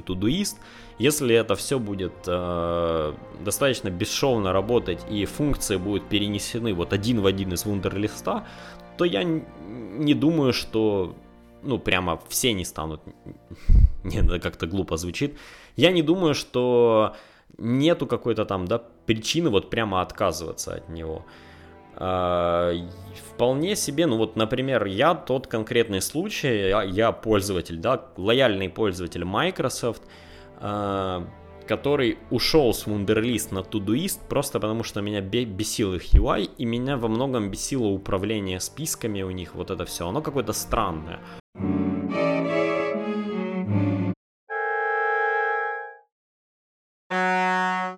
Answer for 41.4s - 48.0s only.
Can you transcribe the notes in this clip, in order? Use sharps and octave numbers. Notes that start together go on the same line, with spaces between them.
F#2 D3 G3 A3
E3 C#4 G4 A4 D5 D#5
E4 G#4 C#5 D5 E5
G#3 A3 G#4
F#3
G#2 F3 F#3 C#4 D4
A4 A#4 C5 E5 G5 G#5
F#3